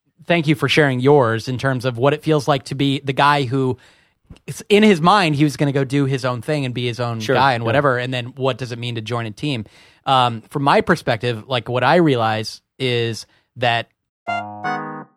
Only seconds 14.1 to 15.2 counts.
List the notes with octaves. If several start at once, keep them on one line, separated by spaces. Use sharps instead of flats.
G#2 F5
D#3 G#3 B3 F#5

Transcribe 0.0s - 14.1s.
thank you for sharing yours in terms of what it feels like to be the guy who it's in his mind he was going to go do his own thing and be his own Sure, guy and yeah. whatever and then what does it mean to join a team um, from my perspective like what i realize is that